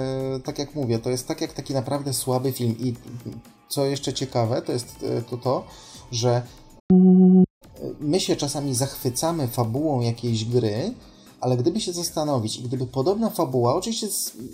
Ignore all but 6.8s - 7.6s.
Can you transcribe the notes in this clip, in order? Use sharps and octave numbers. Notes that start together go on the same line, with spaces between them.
F#3